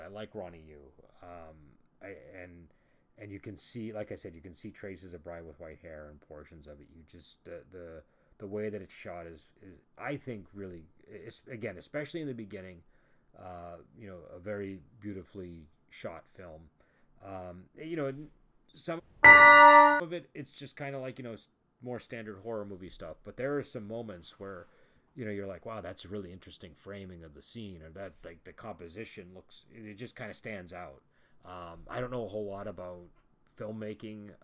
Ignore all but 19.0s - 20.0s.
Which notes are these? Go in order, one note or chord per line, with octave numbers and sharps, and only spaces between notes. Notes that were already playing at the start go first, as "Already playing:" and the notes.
D4 A#5 B6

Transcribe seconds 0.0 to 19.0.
I like Ronnie Yu, um, I, and and you can see, like I said, you can see traces of Bride with White Hair and portions of it. You just the the the way that it's shot is is I think really again, especially in the beginning, uh, you know, a very beautifully shot film. Um, you know, some